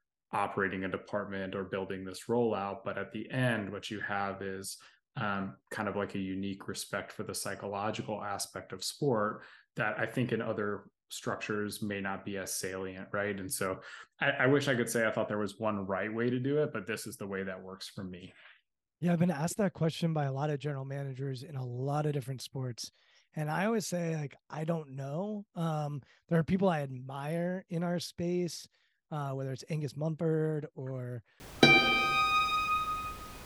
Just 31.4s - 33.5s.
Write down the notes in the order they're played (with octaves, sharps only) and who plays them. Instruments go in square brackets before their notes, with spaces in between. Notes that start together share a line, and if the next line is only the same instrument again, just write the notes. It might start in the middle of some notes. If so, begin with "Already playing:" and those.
[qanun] G5 [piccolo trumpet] D#6